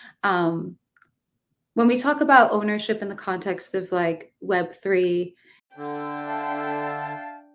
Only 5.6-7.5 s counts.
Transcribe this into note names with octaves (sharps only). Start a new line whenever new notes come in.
D3 D4 G5
E5 F5 A5